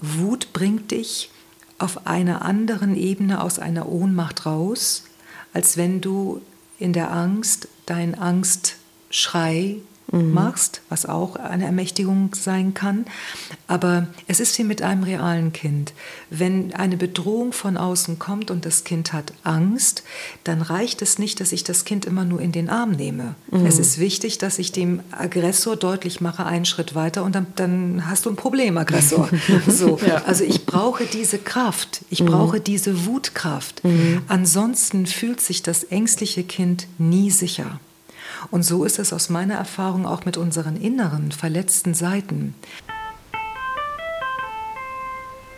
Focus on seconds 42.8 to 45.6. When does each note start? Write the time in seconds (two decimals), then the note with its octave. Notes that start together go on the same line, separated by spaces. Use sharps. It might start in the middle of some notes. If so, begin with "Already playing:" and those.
42.89 A4
43.34 A4
43.56 C5
43.77 D5
43.99 E5
44.21 C5
44.39 C5
44.43 A4
44.76 C5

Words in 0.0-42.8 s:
Wut bringt dich auf einer anderen Ebene aus einer Ohnmacht raus, als wenn du in der Angst deinen Angstschrei mhm. machst, was auch eine Ermächtigung sein kann. Aber es ist wie mit einem realen Kind. Wenn eine Bedrohung von außen kommt und das Kind hat Angst, dann reicht es nicht, dass ich das Kind immer nur in den Arm nehme. Mhm. Es ist wichtig, dass ich dem Aggressor deutlich mache, einen Schritt weiter und dann, dann hast du ein Problem, Aggressor. so. Ja. Also ich brauche diese Kraft, ich mhm. brauche diese Wutkraft. Mhm. Ansonsten fühlt sich das ängstliche Kind nie sicher. Und so ist es aus meiner Erfahrung auch mit unseren inneren, verletzten Seiten.